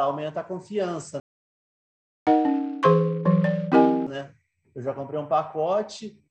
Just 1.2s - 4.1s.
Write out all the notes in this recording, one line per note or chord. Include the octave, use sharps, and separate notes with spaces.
D#4 A#4 D#5 F#5
C#4
E3 G#4 C5 C6 C#6
E3 F#3
D5
C4 E4 G4 A#4 D#5 G#5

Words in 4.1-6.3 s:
né? Eu já comprei um pacote,